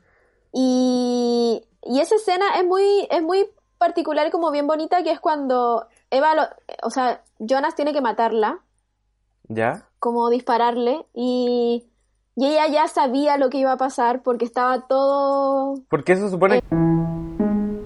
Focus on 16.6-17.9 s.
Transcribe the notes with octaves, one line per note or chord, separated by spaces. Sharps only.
E3
G#3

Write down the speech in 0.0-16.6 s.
Y, y esa escena es muy, es muy particular y como bien bonita, que es cuando Eva, lo- o sea, Jonas tiene que matarla, ¿Ya? como dispararle, y, y ella ya sabía lo que iba a pasar porque estaba todo Porque eso supone